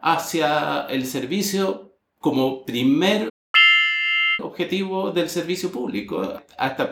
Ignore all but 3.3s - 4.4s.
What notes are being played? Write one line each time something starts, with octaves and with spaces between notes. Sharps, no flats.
E6 A6 C7 E7 F7 G7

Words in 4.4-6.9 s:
objetivo del servicio público, a esta